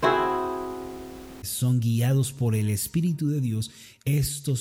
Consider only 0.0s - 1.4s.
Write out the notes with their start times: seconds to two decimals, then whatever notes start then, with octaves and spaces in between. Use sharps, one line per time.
0.02 C4 E4 F#4 G#4